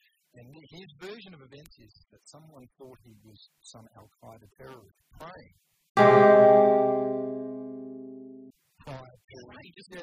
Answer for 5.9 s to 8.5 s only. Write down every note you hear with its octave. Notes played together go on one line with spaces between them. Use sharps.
C3 G#3 G4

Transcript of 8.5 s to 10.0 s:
prior to. Right, just Yeah.